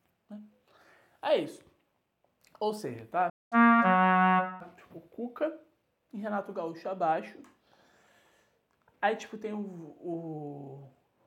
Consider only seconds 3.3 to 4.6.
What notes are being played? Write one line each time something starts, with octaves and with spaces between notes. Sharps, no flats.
A#3
F#3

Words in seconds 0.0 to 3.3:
Né? É isso. Ou seja, tá?